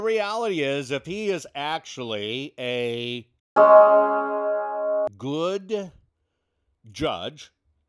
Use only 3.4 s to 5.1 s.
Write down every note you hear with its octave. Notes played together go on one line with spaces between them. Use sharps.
G#3 C#4